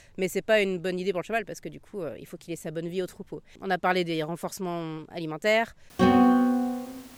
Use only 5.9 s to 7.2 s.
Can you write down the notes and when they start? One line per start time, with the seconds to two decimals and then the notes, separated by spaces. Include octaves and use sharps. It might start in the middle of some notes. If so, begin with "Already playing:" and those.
5.99 B3 C4 F#4